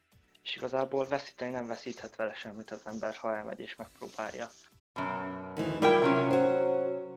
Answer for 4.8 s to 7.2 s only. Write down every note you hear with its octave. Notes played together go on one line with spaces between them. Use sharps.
F#2 B2
D2 D#3 E3
G3 E4 F4 A#4 E5 G5
C3 F#3 C#4
F#4 C5